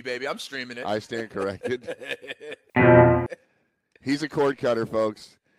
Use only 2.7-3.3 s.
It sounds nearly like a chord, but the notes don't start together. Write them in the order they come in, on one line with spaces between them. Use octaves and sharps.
B2 F2 F3